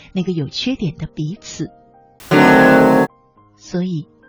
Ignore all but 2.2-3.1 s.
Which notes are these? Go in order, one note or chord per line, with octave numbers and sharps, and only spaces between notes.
D3 D#3 F#3 A3 C4